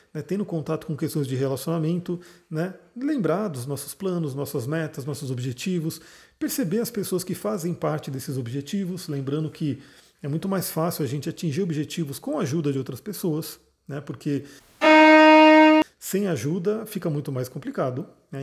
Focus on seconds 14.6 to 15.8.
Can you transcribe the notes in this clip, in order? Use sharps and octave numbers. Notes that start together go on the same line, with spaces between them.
D#4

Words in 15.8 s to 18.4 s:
sem ajuda fica muito mais complicado, né?